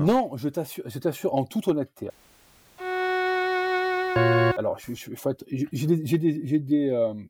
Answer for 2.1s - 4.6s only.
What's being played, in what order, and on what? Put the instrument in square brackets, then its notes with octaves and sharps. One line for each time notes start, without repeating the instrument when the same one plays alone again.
[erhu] F#4
[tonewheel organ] A#2 F4 C#5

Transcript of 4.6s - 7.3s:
Alors, j'ai euh,